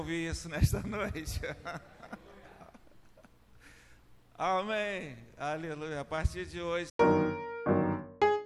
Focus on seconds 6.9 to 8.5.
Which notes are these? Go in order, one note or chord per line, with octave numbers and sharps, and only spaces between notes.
G1 F#2 D#3 A#4
G1 F#2 D#3
G#4